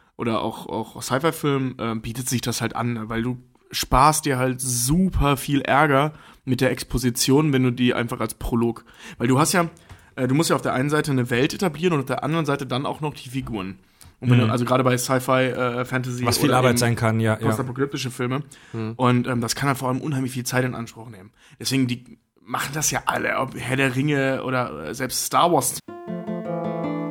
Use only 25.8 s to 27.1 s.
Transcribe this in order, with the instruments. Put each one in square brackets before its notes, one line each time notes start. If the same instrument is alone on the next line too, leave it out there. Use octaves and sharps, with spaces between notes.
[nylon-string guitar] F4
[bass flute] F3 [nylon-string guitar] A3
[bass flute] F3 [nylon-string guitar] A3
[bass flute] E3 [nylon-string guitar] F3
[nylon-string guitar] A3
D4